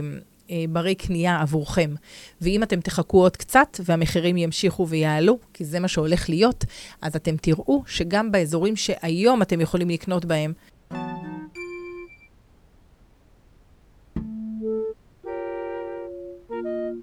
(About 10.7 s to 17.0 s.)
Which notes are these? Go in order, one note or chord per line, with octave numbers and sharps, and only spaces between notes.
E3 F#3 B3 A5
D#4
F4 D7
A3
A4
F4 G4 A#4 C#5
A#3 F4 A#4
D#5